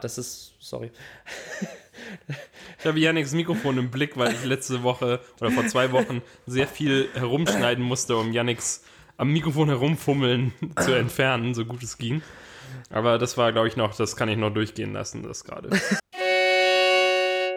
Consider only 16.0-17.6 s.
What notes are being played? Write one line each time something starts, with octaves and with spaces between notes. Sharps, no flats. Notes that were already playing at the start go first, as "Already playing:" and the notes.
F#4 C#5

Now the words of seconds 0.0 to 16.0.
Das ist, sorry. Ich habe Yannicks Mikrofon im Blick, weil ich letzte Woche oder vor zwei Wochen sehr viel herumschneiden musste, um Yannicks am Mikrofon herumfummeln zu entfernen, so gut es ging. Aber das war, glaube ich, noch, das kann ich noch durchgehen lassen, das gerade.